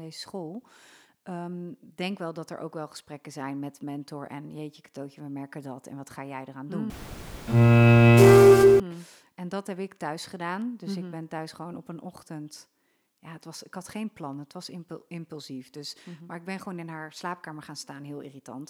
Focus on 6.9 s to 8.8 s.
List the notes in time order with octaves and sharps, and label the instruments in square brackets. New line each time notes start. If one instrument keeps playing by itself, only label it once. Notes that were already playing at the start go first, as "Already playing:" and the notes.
[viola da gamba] A#2
[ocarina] G4